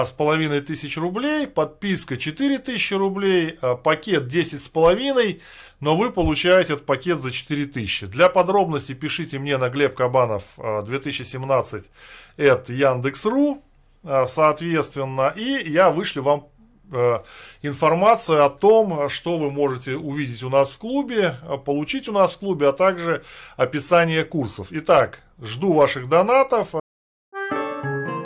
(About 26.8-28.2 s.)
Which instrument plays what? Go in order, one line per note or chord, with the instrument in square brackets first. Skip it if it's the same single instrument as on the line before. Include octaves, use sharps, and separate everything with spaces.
[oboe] G4
[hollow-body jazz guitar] D4 C#5 [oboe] A4
[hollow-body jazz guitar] C#3 [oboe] G#5
[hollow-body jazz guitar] E3 A#3 [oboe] C5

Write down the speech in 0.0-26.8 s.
с половиной тысяч рублей, подписка 4 тысячи рублей, а, пакет 10 с половиной, но вы получаете этот пакет за 4 тысячи. Для подробностей пишите мне на Глеб Кабанов 2017 это Яндекс.ру, соответственно, и я вышлю вам Э, информацию о том, что вы можете увидеть у нас в клубе, получить у нас в клубе, а также описание курсов. Итак, жду ваших донатов,